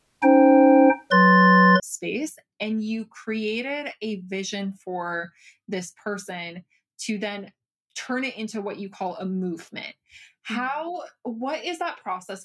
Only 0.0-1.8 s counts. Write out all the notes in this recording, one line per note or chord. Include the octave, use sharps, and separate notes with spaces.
C#4 D#4 C5 G5
F#3 B4 C6 A6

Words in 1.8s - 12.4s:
space and you created a vision for this person to then turn it into what you call a movement. How, what is that process?